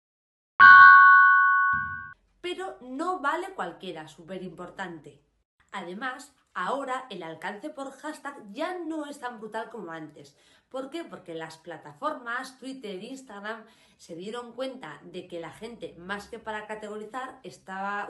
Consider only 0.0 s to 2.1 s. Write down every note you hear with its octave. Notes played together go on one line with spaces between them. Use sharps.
C#6 F#6 G6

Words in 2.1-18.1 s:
Pero no vale cualquiera, súper importante. Además, ahora el alcance por hashtag ya no es tan brutal como antes. ¿Por qué? Porque las plataformas, Twitter, Instagram, se dieron cuenta de que la gente, más que para categorizar, estaba